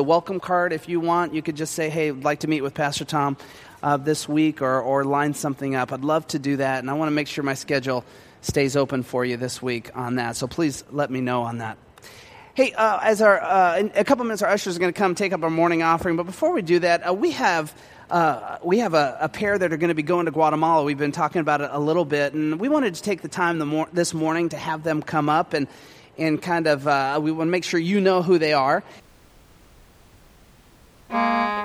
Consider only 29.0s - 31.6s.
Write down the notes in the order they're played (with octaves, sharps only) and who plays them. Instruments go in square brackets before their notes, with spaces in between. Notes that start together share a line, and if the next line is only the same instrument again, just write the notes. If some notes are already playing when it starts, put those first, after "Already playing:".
[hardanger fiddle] G#3 [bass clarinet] A#3